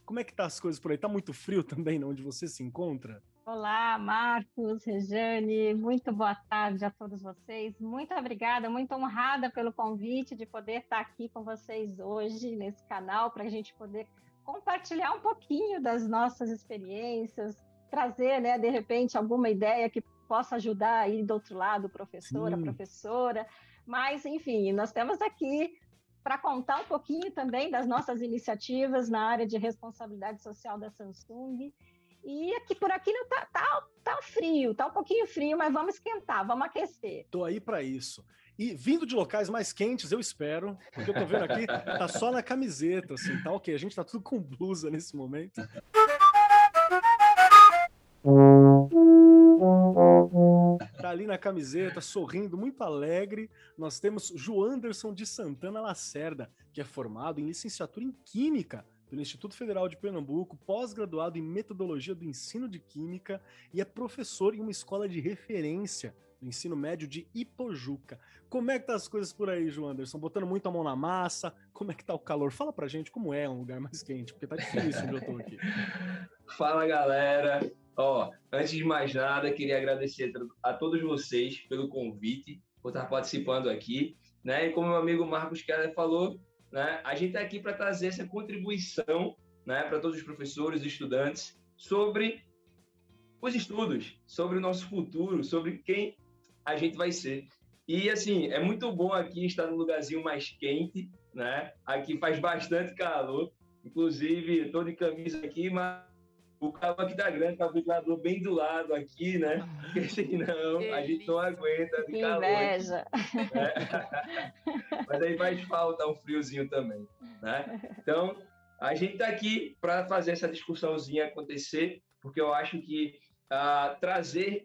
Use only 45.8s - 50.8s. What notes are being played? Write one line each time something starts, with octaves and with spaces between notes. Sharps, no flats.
A4
D5
D6
G#5
G#5
E5
F#4
A#5
G#5
F#5
D#6
F5
C#3
E4
F#3
F2
F3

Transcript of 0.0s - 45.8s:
Como é que tá as coisas por aí? Tá muito frio também onde você se encontra? Olá, Marcos, Rejane, muito boa tarde a todos vocês. Muito obrigada, muito honrada pelo convite de poder estar aqui com vocês hoje nesse canal para a gente poder compartilhar um pouquinho das nossas experiências, trazer, né, de repente, alguma ideia que possa ajudar aí do outro lado, professora, Sim. professora. Mas, enfim, nós temos aqui para contar um pouquinho também das nossas iniciativas na área de responsabilidade social da Samsung e aqui por aqui não tá, tá, tá frio, tá um pouquinho frio, mas vamos esquentar, vamos aquecer. Tô aí para isso. E vindo de locais mais quentes, eu espero, porque eu tô vendo aqui, tá só na camiseta, assim, tá ok. A gente tá tudo com blusa nesse momento.